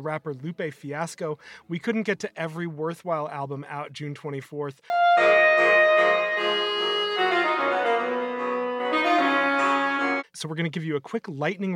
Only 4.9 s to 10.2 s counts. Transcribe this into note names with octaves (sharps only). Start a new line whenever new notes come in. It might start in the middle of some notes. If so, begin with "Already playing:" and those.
Already playing: F5
A#2 F3 G#3 D#5
A#2 F3 G#3
A#2 F3 G#3
A#2 F3 G#3 G#4
A#2 F#3
A#2 F#3 F#4
F4
D#4
A#2 F#3 C#4
B3
A#3
A#2 F#3 B3
C#3 F#3
C#3 F#3 B3
D#4
F4
C#3 F#3 C#4
C#3 F#3
A#2 F#3 C#4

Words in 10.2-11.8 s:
so we're going to give you a quick lightning